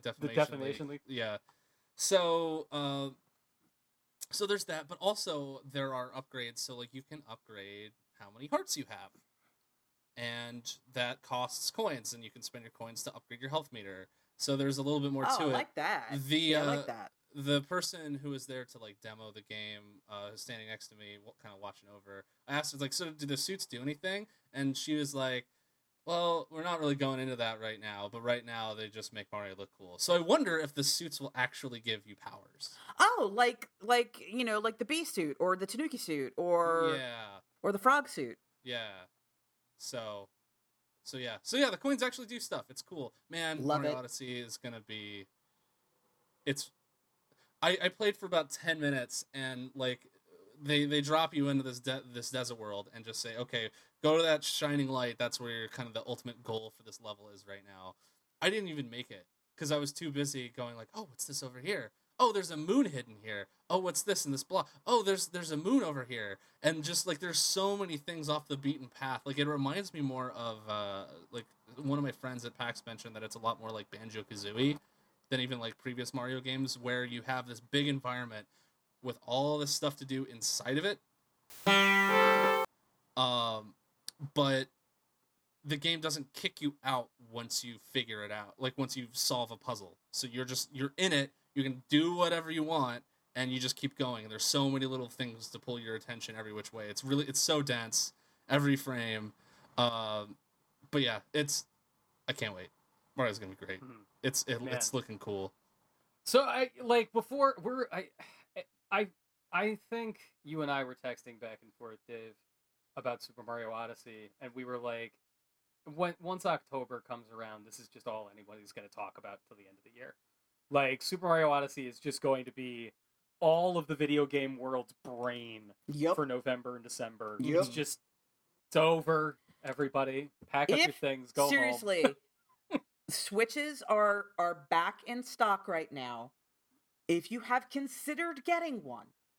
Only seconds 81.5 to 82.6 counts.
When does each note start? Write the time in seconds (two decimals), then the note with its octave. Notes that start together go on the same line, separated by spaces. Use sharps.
81.67 G3
82.10 A4 C5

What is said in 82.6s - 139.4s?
Um but the game doesn't kick you out once you figure it out like once you solve a puzzle. So you're just you're in it you can do whatever you want and you just keep going. And there's so many little things to pull your attention every which way. It's really it's so dense every frame. Um but yeah it's i can't wait. Mario's gonna be great. Mhm. it's it, it's looking cool So I like before we're I I I think you and I were texting back and forth, Dave, about Super Mario Odyssey, and we were like, when once October comes around, this is just all anybody's going to talk about till the end of the year. Like Super Mario Odyssey is just going to be all of the video game world's brain Yep. for November and December. Yep. It's just it's over. Everybody, pack up your things, go home. Seriously, switches are are back in stock right now. If you have considered getting one,